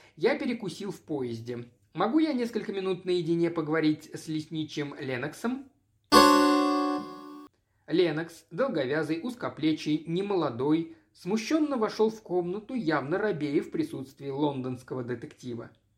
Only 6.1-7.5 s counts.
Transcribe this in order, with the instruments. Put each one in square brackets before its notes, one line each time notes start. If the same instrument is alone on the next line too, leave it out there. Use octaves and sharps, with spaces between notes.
[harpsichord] D4 F#4 C5 C#5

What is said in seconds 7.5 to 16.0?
Ленокс, долговязый, узкоплечий, немолодой, смущенно вошел в комнату, явно робея в присутствии лондонского детектива.